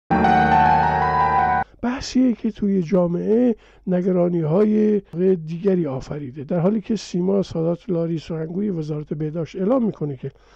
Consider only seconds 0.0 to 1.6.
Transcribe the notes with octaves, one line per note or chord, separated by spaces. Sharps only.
D#2 D#3 F#3 A3 G5
F#5
G5
A5
G#5
A#5
B5
G5
F#5